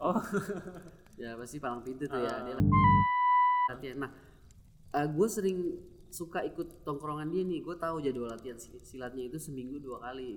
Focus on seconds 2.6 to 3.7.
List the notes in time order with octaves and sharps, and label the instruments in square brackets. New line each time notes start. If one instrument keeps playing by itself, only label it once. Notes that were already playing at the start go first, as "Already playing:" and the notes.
Already playing: [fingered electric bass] A1 G2 D3
[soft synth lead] C6
B5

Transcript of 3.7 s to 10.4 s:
latihan. Nah gue sering suka ikut tongkrongan dia nih. Gue tahu jadwal latihan si- silatnya itu seminggu dua kali.